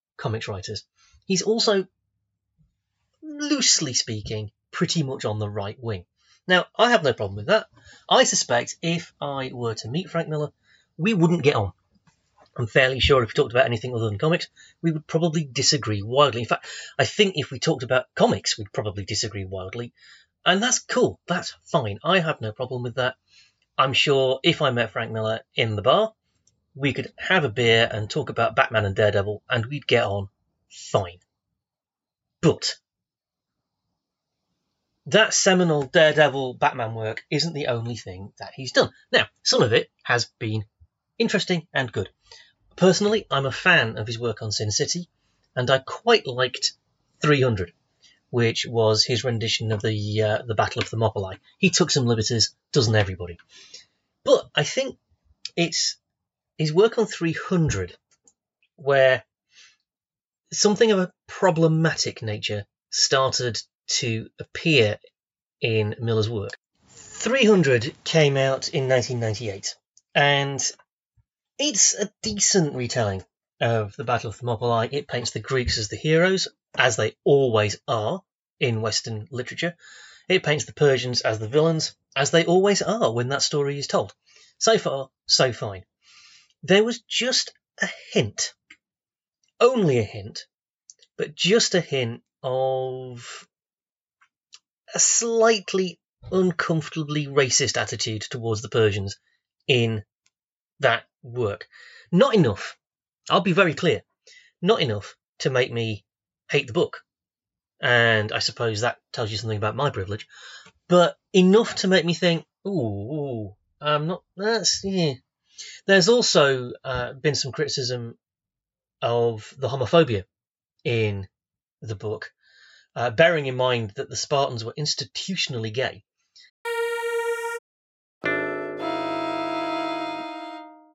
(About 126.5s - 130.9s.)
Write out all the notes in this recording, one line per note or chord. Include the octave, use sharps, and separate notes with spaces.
A#4
G#1 D4 A4 E5
D#4 E4 F5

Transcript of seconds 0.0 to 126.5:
comics writers, he's also, loosely speaking, pretty much on the right wing. Now, I have no problem with that. I suspect if I were to meet Frank Miller, we wouldn't get on. I'm fairly sure if we talked about anything other than comics, we would probably disagree wildly. In fact, I think if we talked about comics, we'd probably disagree wildly. And that's cool. That's fine. I have no problem with that. I'm sure if I met Frank Miller in the bar, we could have a beer and talk about Batman and Daredevil, and we'd get on fine. But that seminal Daredevil Batman work isn't the only thing that he's done. Now, some of it has been interesting and good. Personally, I'm a fan of his work on Sin City, and I quite liked 300, which was his rendition of the uh, the Battle of Thermopylae. He took some liberties, doesn't everybody? But I think it's his work on 300 where something of a problematic nature started to appear in Miller's work. 300 came out in 1998, and it's a decent retelling of the Battle of Thermopylae. It paints the Greeks as the heroes, as they always are in Western literature. It paints the Persians as the villains, as they always are when that story is told. So far, so fine there was just a hint, only a hint, but just a hint of a slightly uncomfortably racist attitude towards the Persians in that work. Not enough, I'll be very clear, not enough to make me hate the book. And I suppose that tells you something about my privilege, but enough to make me think, ooh, I'm not, that's, yeah, there's also uh, been some criticism of the homophobia in the book, uh, bearing in mind that the Spartans were institutionally gay.